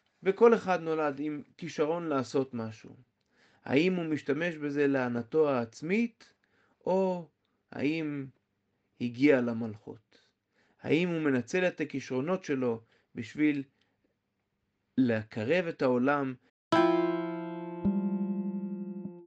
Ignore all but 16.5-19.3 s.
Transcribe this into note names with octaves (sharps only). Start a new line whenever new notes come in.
F3 E4 F4 G5
G3 G#3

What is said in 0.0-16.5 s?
וכל אחד נולד עם כישרון לעשות משהו, האם הוא משתמש בזה להנאתו העצמית, או האם הגיע למלכות? האם הוא מנצל את הכישרונות שלו בשביל לקרב את העולם